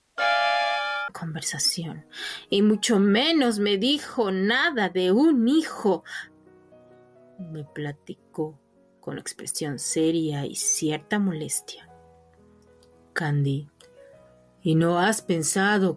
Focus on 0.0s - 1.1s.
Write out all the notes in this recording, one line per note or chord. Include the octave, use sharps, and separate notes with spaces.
D5 E5 F5 G#5 D6 F6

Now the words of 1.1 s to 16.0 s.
conversación, y mucho menos me dijo nada de un hijo me platicó con expresión seria y cierta molestia. Candy, ¿y no has pensado